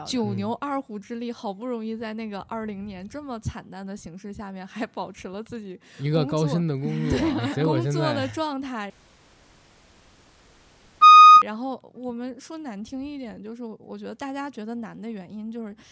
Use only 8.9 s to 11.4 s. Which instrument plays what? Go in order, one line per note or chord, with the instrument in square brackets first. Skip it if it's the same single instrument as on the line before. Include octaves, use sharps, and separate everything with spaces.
[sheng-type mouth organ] D#6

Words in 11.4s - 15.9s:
然后我们说难听一点，就是我觉得大家觉得难的原因，就是